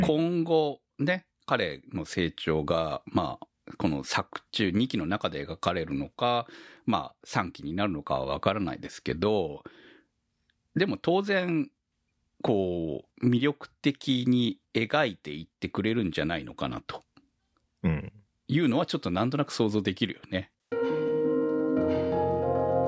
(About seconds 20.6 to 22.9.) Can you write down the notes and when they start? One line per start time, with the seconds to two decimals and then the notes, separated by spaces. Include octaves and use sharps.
20.72 C4 A#4
20.90 D#3
21.07 D#3
21.24 C4
21.42 D#4
21.59 C4
21.76 F2 A#4 D#5
21.95 C3
22.12 F2 D#5 G#5
22.29 F2
22.42 C3 C5 F5
22.55 D#5 G#5
22.69 C5 F5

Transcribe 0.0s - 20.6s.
今後、ね、彼の成長が、まあ、この作中2期の中で描かれるのか、まあ3期になるのかはわからないですけど、でも当然、こう、魅力的に描いていってくれるんじゃないのかなとうん。いうのはちょっとなんとなく想像できるよね。